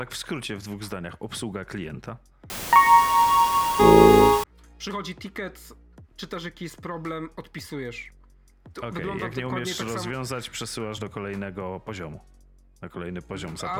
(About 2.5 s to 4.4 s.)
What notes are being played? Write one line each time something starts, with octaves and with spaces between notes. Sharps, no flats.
A#5 C#6
A1 G#4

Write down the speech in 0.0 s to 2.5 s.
tak w skrócie, w dwóch zdaniach, obsługa klienta?